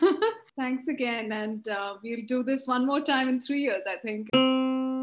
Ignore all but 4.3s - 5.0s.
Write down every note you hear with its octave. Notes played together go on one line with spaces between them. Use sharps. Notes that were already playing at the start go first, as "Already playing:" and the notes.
C4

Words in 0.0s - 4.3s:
Thanks again. And uh, we'll do this one more time in three years, I think.